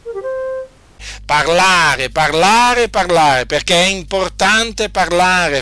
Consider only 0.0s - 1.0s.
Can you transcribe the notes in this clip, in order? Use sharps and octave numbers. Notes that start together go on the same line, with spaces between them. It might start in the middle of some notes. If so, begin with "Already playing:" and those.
A#4
G4
C5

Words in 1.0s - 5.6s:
parlare, parlare, parlare, perché è importante parlare,